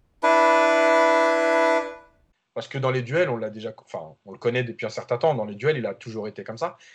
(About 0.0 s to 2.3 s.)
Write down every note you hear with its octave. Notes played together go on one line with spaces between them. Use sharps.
D4 E4 B4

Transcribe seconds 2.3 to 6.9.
parce que dans les duels, on l'a déjà, enfin, on le connaît depuis un certain temps. Dans les duels, il a toujours été comme ça.